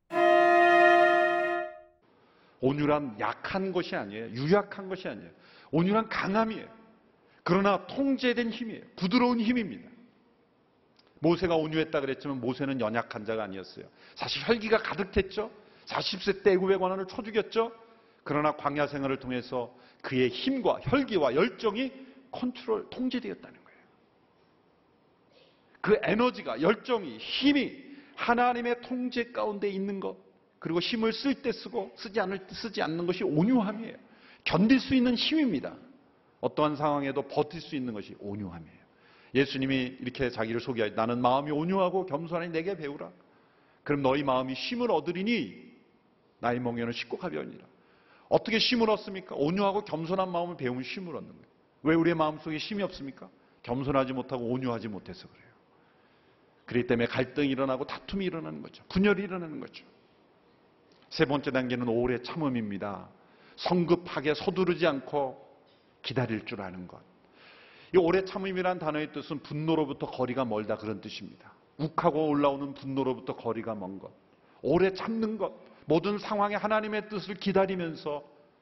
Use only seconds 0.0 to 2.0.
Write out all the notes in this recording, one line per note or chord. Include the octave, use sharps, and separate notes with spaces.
F4 D#5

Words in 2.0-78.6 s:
온유란 약한 것이 아니에요. 유약한 것이 아니에요. 온유란 강함이에요. 그러나 통제된 힘이에요. 부드러운 힘입니다. 모세가 온유했다 그랬지만 모세는 연약한 자가 아니었어요. 사실 혈기가 가득했죠. 40세 때 애굽의 관원을 쳐 죽였죠. 그러나 광야 생활을 통해서 그의 힘과 혈기와 열정이 컨트롤 통제되었다는 거예요. 그 에너지가 열정이 힘이 하나님의 통제 가운데 있는 것 그리고 힘을 쓸 때 쓰고 쓰지 않을 때 쓰지 않는 것이 온유함이에요. 견딜 수 있는 힘입니다. 어떠한 상황에도 버틸 수 있는 것이 온유함이에요. 예수님이 이렇게 자기를 소개하여 나는 마음이 온유하고 겸손하니 내게 배우라. 그럼 너희 마음이 힘을 얻으리니 나의 멍에는 쉽고 가벼우니라. 어떻게 힘을 얻습니까? 온유하고 겸손한 마음을 배우면 힘을 얻는 거예요. 왜 우리의 마음속에 힘이 없습니까? 겸손하지 못하고 온유하지 못해서 그래요. 그렇기 때문에 갈등이 일어나고 다툼이 일어나는 거죠. 분열이 일어나는 거죠. 세 번째 단계는 오래 참음입니다. 성급하게 서두르지 않고 기다릴 줄 아는 것. 이 오래 참음이란 단어의 뜻은 분노로부터 거리가 멀다 그런 뜻입니다. 욱하고 올라오는 분노로부터 거리가 먼 것. 오래 참는 것. 모든 상황에 하나님의 뜻을 기다리면서